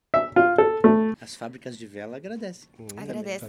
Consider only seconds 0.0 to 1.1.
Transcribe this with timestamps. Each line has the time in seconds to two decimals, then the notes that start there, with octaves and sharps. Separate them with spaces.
0.14 E5
0.36 F4
0.58 A4
0.84 A3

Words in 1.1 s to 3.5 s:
As fábricas de vela agradecem. Hum, Agradecem.